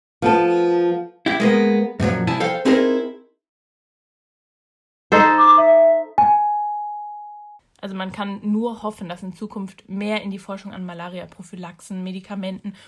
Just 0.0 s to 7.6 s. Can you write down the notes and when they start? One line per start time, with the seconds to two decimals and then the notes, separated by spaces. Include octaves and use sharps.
0.22 F3 B3 A4
1.26 E4 G4
1.40 G#3 A#3 B3
2.00 F#2 A#2 F3 F#3
2.27 C2 F3 E4 G#5 A5
2.40 A4 C5 F5 G5
2.65 C4 D#4 E4 G#4 A#4 C5
5.12 D#4 A4 C5
5.38 D6
5.57 E5
6.18 G#5